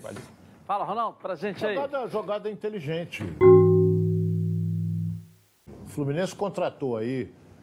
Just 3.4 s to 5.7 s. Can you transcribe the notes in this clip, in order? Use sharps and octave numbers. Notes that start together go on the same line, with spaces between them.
G#2 E3 C#4 F#4